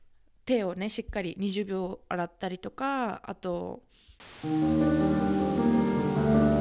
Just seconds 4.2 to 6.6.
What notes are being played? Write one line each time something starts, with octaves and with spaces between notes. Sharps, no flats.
D#3
D#2
D4
G3
D#3
F2
A#3
G3
D3
D2
D4